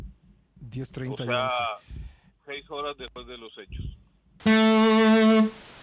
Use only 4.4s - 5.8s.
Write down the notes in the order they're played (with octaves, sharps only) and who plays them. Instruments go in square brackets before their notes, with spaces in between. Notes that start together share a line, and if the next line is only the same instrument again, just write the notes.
[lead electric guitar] A3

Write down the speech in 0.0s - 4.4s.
10.30 o sea, y 11. seis horas después de los hechos.